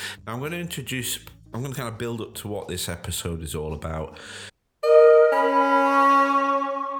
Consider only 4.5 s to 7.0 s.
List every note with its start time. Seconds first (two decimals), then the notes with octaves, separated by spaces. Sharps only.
4.83 A#4 D#5
5.32 C#4 B5
5.86 C#6